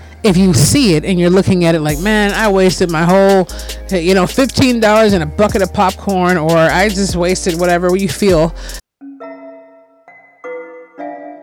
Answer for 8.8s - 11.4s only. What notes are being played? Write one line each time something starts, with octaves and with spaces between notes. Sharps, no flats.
C#4
A#4 E5 F#5 A#5
F#5
E4 B4 F#5 D6
D4 F4 D5 E5 F5 G#5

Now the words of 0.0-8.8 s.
if you see it and you're looking at it like, man, I wasted my whole, you know, $15 in a bucket of popcorn, or I just wasted whatever you feel